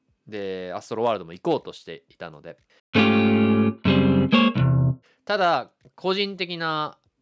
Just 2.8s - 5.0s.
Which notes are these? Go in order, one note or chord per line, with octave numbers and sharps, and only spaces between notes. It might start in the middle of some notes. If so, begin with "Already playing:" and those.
G#2 A3 B3 C#4 F4 G4
F#2 C#3 G3 C4
G#3 A#3 C5 C#5
B1 E2 C3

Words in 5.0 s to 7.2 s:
ただ、個人的な